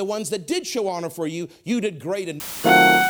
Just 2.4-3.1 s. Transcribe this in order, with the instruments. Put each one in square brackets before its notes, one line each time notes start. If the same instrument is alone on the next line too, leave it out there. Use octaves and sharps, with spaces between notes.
[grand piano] D#3 F#3 A3 C4 F4 [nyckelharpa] F#5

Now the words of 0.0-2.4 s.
the ones that did show honor for you, you did great and